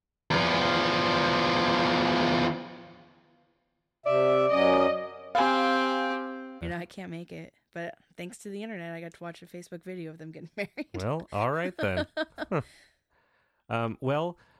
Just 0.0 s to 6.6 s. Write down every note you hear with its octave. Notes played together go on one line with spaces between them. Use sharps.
E2 F3
C3 D5 E5
F#2 F#3 C#4 D#5
C4 G4 F5 G#5